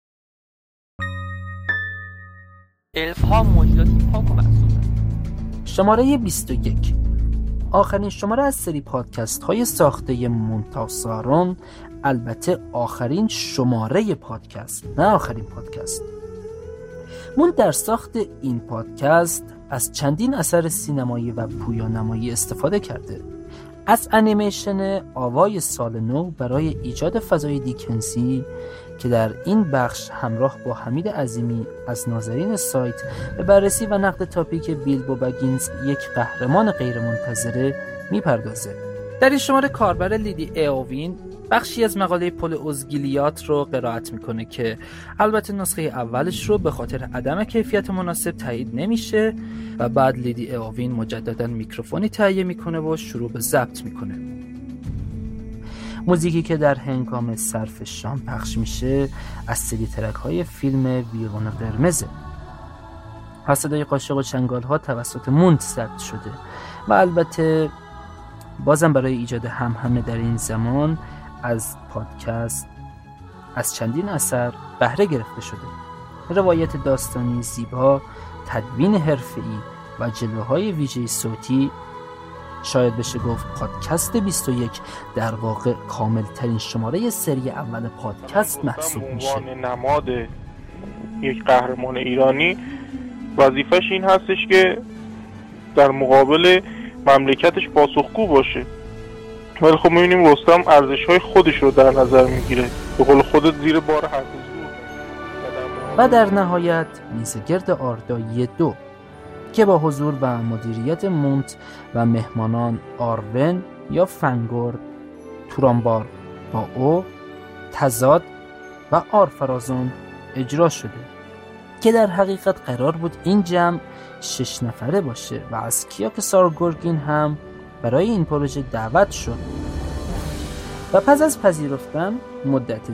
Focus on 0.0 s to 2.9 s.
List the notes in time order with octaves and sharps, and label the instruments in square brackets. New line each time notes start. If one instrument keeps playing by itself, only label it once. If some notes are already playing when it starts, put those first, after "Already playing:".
[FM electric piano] F#2 D#6 A#6
[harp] A6